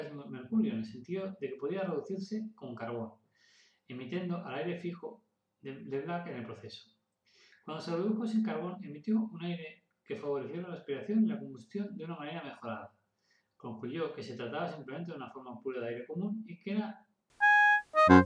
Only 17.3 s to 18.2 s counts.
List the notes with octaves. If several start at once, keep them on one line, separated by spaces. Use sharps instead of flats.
G#5
D#5
F#2 C5